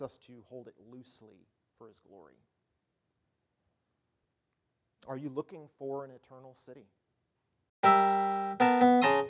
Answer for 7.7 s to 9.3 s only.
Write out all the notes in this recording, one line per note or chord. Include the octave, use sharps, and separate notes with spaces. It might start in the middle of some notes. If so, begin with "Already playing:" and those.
G3 A#4 E5
B3 A#4 A5
B3
C#3 A5 A#5 C6 D#6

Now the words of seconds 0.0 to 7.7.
us to hold it loosely for His glory. Are you looking for an eternal city?